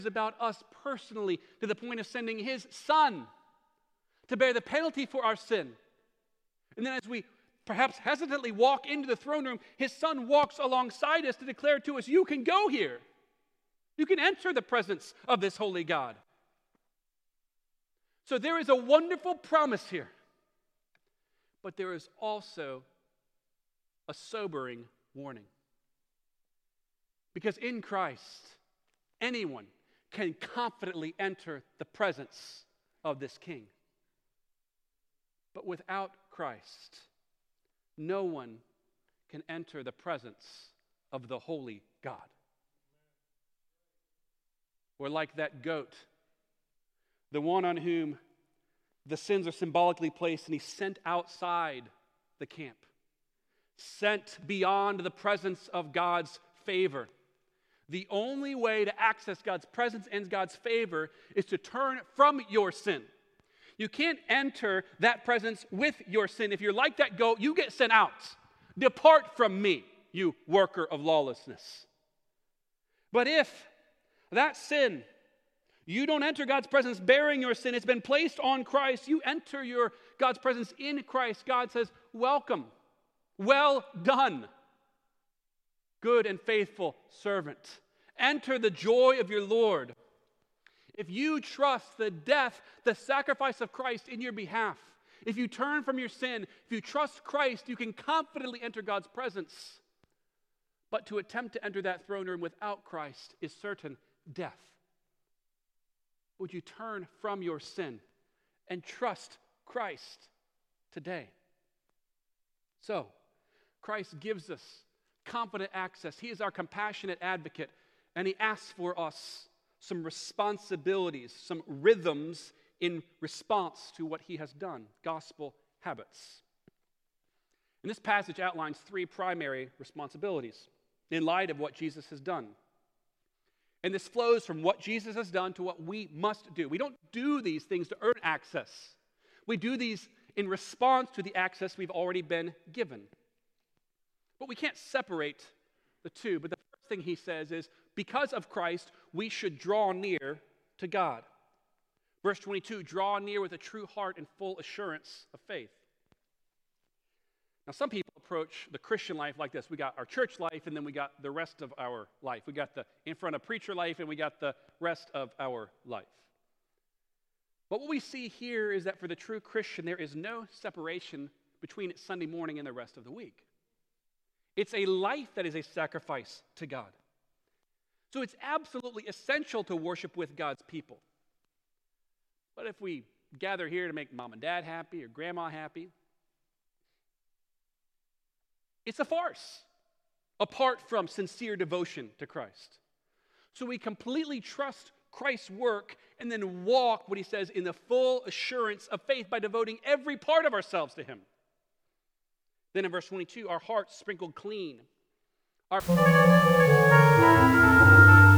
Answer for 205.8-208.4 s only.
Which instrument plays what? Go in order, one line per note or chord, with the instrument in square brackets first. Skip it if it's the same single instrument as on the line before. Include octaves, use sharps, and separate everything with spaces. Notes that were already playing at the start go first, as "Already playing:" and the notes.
[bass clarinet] F3
[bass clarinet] E3 [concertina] D5
[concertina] C#5
D5
[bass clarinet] F3
[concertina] D5
[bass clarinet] E3
[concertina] C#5
[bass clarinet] D3
[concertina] A#4
[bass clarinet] A2
[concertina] E4
[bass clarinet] F2
[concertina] A#4
[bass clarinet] F2 [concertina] A4
[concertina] A#4
[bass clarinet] A2
[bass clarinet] G2 [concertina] A#4
[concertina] A4
A#4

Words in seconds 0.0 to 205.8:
about us personally to the point of sending His Son to bear the penalty for our sin. And then, as we perhaps hesitantly walk into the throne room, His Son walks alongside us to declare to us, You can go here. You can enter the presence of this holy God. So there is a wonderful promise here, but there is also a sobering warning. Because in Christ, anyone can confidently enter the presence of this King. But without Christ, no one can enter the presence of the holy God. Or like that goat, the one on whom the sins are symbolically placed, and he's sent outside the camp, sent beyond the presence of God's favor. The only way to access God's presence and God's favor is to turn from your sin. You can't enter that presence with your sin. If you're like that goat, you get sent out. Depart from me, you worker of lawlessness. But if that sin, you don't enter God's presence bearing your sin, it's been placed on Christ, you enter your God's presence in Christ. God says, Welcome, well done good and faithful servant. Enter the joy of your Lord. If you trust the death, the sacrifice of Christ in your behalf, if you turn from your sin, if you trust Christ, you can confidently enter God's presence. But to attempt to enter that throne room without Christ is certain death. Would you turn from your sin and trust Christ today? So, Christ gives us confident access. He is our compassionate advocate, and He asks for us some responsibilities, some rhythms in response to what He has done gospel habits. And this passage outlines three primary responsibilities in light of what Jesus has done. And this flows from what Jesus has done to what we must do. We don't do these things to earn access, we do these in response to the access we've already been given. But we can't separate the two. But the first thing he says is because of Christ, we should draw near to God. Verse 22 draw near with a true heart and full assurance of faith. Now, some people approach the Christian life like this we got our church life, and then we got the rest of our life. We got the in front of preacher life, and we got the rest of our life. But what we see here is that for the true Christian, there is no separation between Sunday morning and the rest of the week. It's a life that is a sacrifice to God. So it's absolutely essential to worship with God's people. But if we gather here to make mom and dad happy or grandma happy, it's a farce apart from sincere devotion to Christ. So we completely trust Christ's work and then walk what he says in the full assurance of faith by devoting every part of ourselves to him. Then in verse 22, our hearts sprinkled clean, our